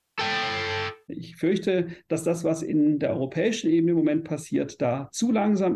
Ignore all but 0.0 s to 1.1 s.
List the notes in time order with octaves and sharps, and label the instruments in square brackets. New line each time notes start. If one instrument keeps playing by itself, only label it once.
[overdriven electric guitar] A4 G5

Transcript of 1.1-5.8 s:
Ich fürchte, dass das, was in der europäischen Ebene im Moment passiert, da zu langsam